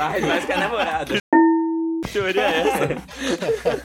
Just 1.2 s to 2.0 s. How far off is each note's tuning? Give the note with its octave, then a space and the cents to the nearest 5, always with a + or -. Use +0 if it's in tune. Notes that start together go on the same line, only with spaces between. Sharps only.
E4 -10